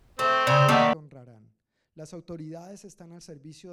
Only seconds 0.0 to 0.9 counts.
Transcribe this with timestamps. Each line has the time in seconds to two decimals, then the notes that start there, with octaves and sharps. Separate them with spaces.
0.19 A3 C4
0.47 C#3 D5 C6 D#6
0.69 D#3 A3 A#3 D5 F#5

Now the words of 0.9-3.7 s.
honrarán. Las autoridades están al servicio